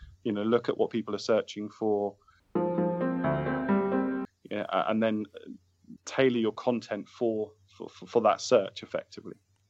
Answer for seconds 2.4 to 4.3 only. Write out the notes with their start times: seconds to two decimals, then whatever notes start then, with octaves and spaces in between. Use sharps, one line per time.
2.55 F3
2.78 F3
3.01 C4
3.24 D2
3.46 C4
3.69 G3
3.92 C4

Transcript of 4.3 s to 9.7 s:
you know, and then tailor your content for for, for that search effectively.